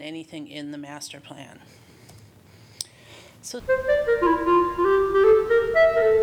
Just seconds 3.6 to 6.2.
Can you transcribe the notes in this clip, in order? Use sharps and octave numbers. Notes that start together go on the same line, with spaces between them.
C5
D5
A#4
F4
E4
F4
F4
G4
G4
A4
A#4
E5
A#4
A4